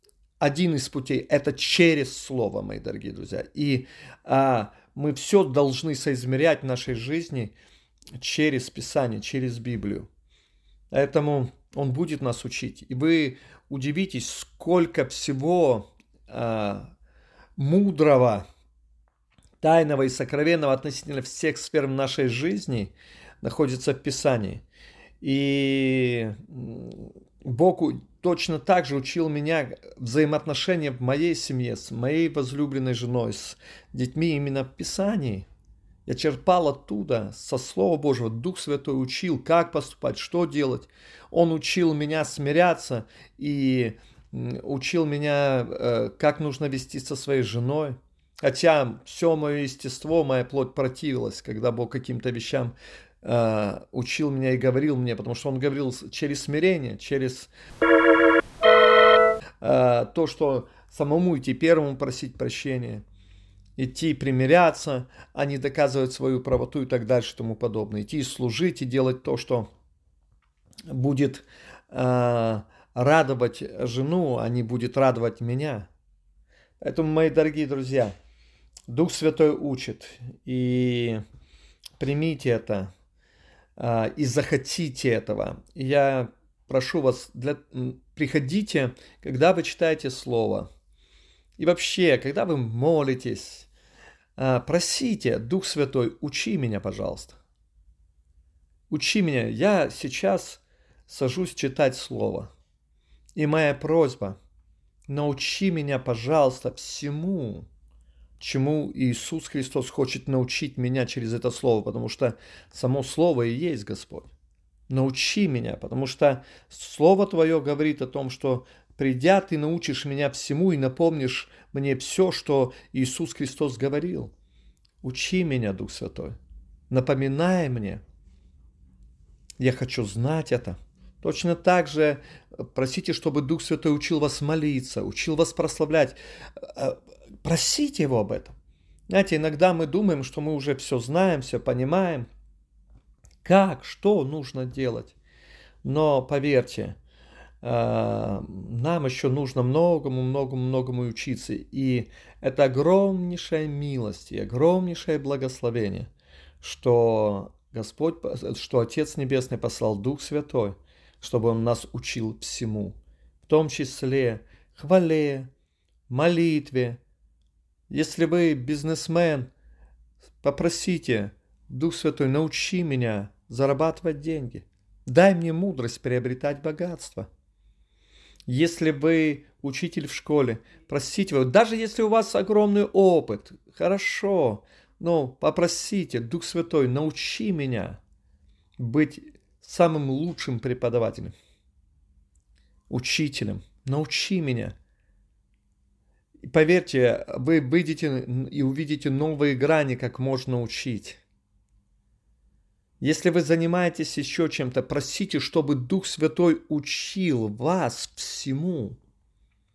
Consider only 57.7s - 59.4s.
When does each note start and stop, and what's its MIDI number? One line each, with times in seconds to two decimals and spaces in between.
57.82 58.40 64
57.82 58.40 70
57.82 58.40 73
58.63 59.33 57
58.63 59.33 71
58.63 59.16 75
58.63 59.33 76
58.63 59.16 84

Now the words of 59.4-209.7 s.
э, то, что самому идти первому просить прощения, идти примиряться, а не доказывать свою правоту и так дальше и тому подобное. Идти служить и делать то, что будет э, радовать жену, а не будет радовать меня. Поэтому, мои дорогие друзья, Дух Святой учит, и примите это– а, и захотите этого. Я прошу вас, для... приходите, когда вы читаете Слово. И вообще, когда вы молитесь, а, просите, Дух Святой, учи меня, пожалуйста. Учи меня. Я сейчас сажусь читать Слово. И моя просьба, научи меня, пожалуйста, всему, чему Иисус Христос хочет научить меня через это слово, потому что само слово и есть Господь. Научи меня, потому что Слово Твое говорит о том, что придя, ты научишь меня всему и напомнишь мне все, что Иисус Христос говорил. Учи меня, Дух Святой. Напоминай мне. Я хочу знать это. Точно так же просите, чтобы Дух Святой учил вас молиться, учил вас прославлять. Просите Его об этом. Знаете, иногда мы думаем, что мы уже все знаем, все понимаем. Как, что нужно делать. Но поверьте, э, нам еще нужно многому, многому, многому учиться. И это огромнейшая милость и огромнейшее благословение, что Господь, что Отец Небесный послал Дух Святой, чтобы Он нас учил всему, в том числе хвале, молитве. Если вы бизнесмен, попросите, Дух Святой, научи меня зарабатывать деньги. Дай мне мудрость приобретать богатство. Если вы учитель в школе, просите его, даже если у вас огромный опыт, хорошо, но попросите, Дух Святой, научи меня быть самым лучшим преподавателем, учителем. Научи меня. Поверьте, вы выйдете и увидите новые грани, как можно учить. Если вы занимаетесь еще чем-то, просите, чтобы Дух Святой учил вас всему.